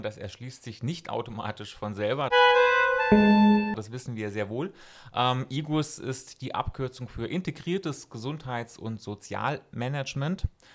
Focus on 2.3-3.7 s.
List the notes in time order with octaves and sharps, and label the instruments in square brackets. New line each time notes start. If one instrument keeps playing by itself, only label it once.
[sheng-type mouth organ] B4 G#5 B5
B4 C5
A5
[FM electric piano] G#3